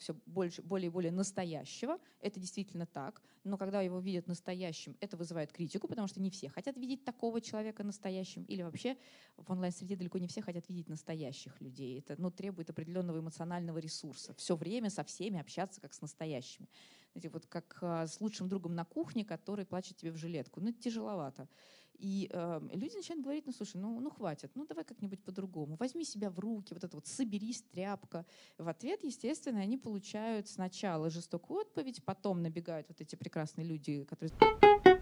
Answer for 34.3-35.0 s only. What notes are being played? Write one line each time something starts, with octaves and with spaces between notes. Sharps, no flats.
A4
G#4
F#4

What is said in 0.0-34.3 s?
все больше, более и более настоящего. Это действительно так. Но когда его видят настоящим, это вызывает критику, потому что не все хотят видеть такого человека настоящим, или вообще в онлайн-среде далеко не все хотят видеть настоящих людей. Это ну, требует определенного эмоционального ресурса. Все время со всеми общаться как с настоящими. Знаете, вот как э, с лучшим другом на кухне, который плачет тебе в жилетку. Ну, это тяжеловато. И э, люди начинают говорить, ну, слушай, ну, ну хватит, ну, давай как-нибудь по-другому. Возьми себя в руки, вот это вот соберись, тряпка. В ответ, естественно, они получают сначала жестокую отповедь, потом набегают вот эти прекрасные люди, которые